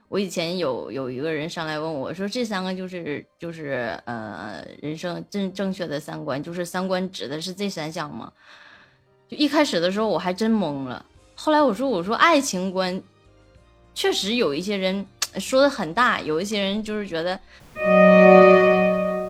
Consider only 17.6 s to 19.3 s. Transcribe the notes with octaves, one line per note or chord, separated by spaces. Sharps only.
F#3 F#4 D5 D#5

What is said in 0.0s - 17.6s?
我以前有有一个人上来问我说：“这三个就是就是呃人生正正确的三观，就是三观指的是这三项吗？”就一开始的时候我还真懵了。后来我说：“我说爱情观，确实有一些人说的很大，有一些人就是觉得